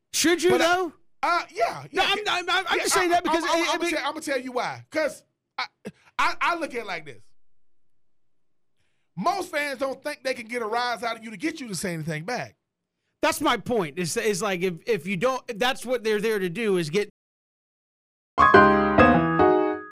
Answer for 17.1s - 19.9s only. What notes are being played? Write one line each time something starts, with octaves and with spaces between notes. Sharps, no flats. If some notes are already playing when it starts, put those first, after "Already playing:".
C6 C#6 D#6 G#6
C#2 D#4 G4 C6 F#6 G6
D#2 B3 C5 D#6 G#6 E7
E3
D#4 F#4 G#4